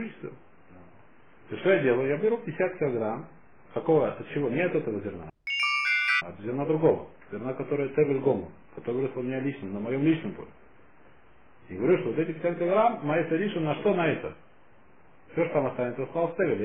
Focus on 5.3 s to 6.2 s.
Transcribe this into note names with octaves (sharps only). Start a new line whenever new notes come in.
C#7 F7
D6 D7
F#6 G6 C7 D7
E6 F#6 G6 B6 D7 D#7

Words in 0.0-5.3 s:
вычислил. И что я делаю? Я беру 50 килограмм. Какого? От чего? Не от этого зерна,